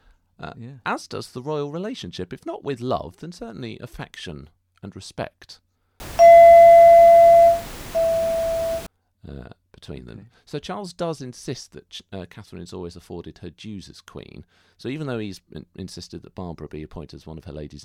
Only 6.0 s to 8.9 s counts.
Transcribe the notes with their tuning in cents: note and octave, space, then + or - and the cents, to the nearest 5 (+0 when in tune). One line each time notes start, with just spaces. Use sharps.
E5 +45
E5 +5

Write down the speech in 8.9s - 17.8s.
uh, between them. Okay. So Charles does insist that uh, Catherine is always afforded her dues as queen. So even though he's in- insisted that Barbara be appointed as one of her ladies